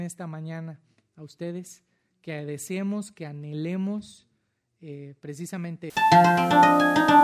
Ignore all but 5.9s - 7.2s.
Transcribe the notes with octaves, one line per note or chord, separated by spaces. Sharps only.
A5
F3
C5
C4
D4
D#5
G#5
D#4
D4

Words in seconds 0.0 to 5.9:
esta mañana a ustedes, que deseemos, que anhelemos eh, precisamente